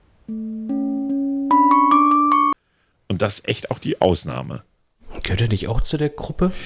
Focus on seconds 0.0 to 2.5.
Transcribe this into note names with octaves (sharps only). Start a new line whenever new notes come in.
A3
C#4
C#4
D4 B5
C#6
D4 D6
D6
D4 C#6